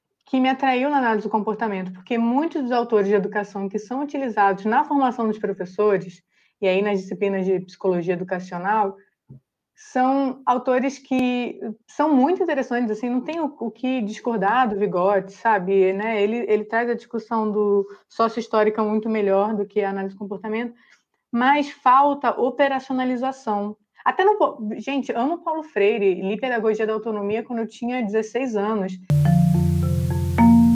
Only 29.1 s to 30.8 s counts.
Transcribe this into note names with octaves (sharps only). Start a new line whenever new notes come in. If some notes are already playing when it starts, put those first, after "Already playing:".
Already playing: F2 D3
F3
F2
C3
F2
F3 A#3